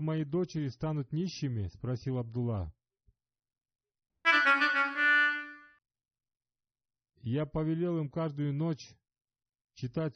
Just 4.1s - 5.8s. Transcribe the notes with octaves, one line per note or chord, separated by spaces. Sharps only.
E4
D4
C#4
D4
C#4
D4